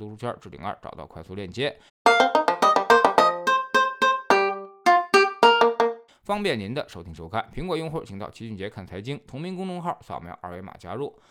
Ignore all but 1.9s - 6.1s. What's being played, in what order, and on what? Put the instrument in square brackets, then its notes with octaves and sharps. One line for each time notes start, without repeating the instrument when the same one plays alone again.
[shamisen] A#3 [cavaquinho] F5
[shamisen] C4
D#4
F3
[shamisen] G3 [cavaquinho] D#5
[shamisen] G3
[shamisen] A#3 [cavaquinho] C5
[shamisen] G3
[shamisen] F3 [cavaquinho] D#5
[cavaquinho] C5
C5
C5
[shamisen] G3 [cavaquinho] G4
[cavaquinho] F4
G4
[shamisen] A#3 [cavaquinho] A#4
[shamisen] A#3
A#3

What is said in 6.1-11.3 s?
方便您的收听收看。苹果用户请到齐俊杰看财经同名公众号，扫描二维码加入。